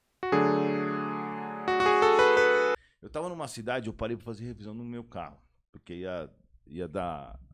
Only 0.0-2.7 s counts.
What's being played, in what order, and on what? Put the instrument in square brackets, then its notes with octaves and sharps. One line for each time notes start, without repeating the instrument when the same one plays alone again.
[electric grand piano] F#4
D3 F#3 A3 D4 G#4
F#4
F#4
G#4
A4
B4
B4